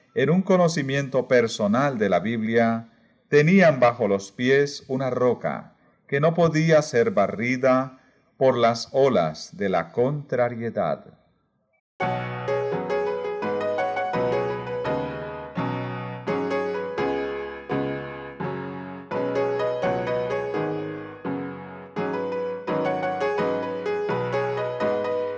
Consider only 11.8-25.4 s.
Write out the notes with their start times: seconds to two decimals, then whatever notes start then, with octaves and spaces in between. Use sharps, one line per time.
12.00 B1 B2 B3 C#5 F#5
12.48 G#4 C#5
12.72 F#2 F#3 B3
12.90 G#4 C#5
13.07 B4
13.24 G#4
13.42 G#2 G#3 B3 B4
13.60 B4 D#5
13.78 C#5 F#5
13.96 C#5 F#5
14.13 C#2 B2 F#3 B3 B4 D#5
14.32 G#4 C#5
14.50 B4
14.67 B4
14.84 D#2 C#3 G#3 B3 B4 D#5
15.55 B1 B2 F#3 C#4
16.27 G#2 F#3 C#4 G#4 C#5
16.51 G#4 C#5
16.74 B4
16.98 C#2 C#3 G#3 B3 G#4
17.69 C#2 C#3 G#3 B3
18.40 F#2 C#3 F#3 C#4
19.11 B1 B2 G#3 C#4 B4
19.35 G#4 C#5
19.59 B4 D#5
19.82 C#2 B2 F#3 B3 C#5 F#5
20.07 B4 D#5
20.30 G#4 C#5
20.54 G#1 G#2 D#3 B3 G#4
21.25 F#2 C#3 B3
21.96 G#2 F#3 C#4 G#4
22.13 B4
22.32 B4
22.67 G#1 G#2 D#3 F#3 C#4 B4 D#5
22.85 C#5 F#5
23.03 C#5 F#5
23.20 G#4 C#5
23.38 G#2 F#3 C#4 B4 D#5
23.63 B4
23.86 G#4
24.09 B1 B2 B3 B4
24.33 G#4 C#5
24.57 B4 D#5
24.80 G#2 G#3 B3 B4 D#5
25.04 B4 D#5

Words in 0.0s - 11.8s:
en un conocimiento personal de la Biblia, tenían bajo los pies una roca que no podía ser barrida por las olas de la contrariedad.